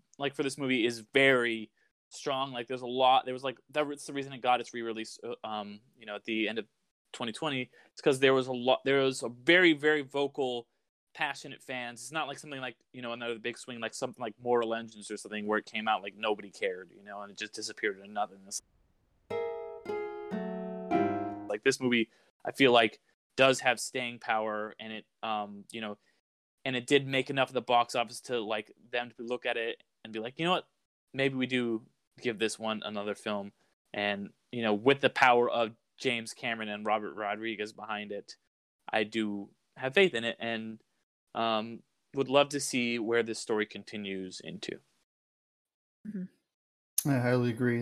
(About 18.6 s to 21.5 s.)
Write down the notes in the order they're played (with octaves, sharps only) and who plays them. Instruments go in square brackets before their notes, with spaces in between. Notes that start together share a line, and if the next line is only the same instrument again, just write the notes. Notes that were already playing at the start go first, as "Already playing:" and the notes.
[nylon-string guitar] G#4 A#4 E5
F4 G#4
F#3 A3
[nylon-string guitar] G#2 G5 [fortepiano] G3 E4 F4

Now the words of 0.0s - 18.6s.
like for this movie is very strong. Like there's a lot. There was like that's the reason it got its re-release. uh, Um, you know, at the end of 2020, it's because there was a lot. There was a very very vocal, passionate fans. It's not like something like you know another big swing like something like Mortal Engines or something where it came out like nobody cared, you know, and it just disappeared into nothingness.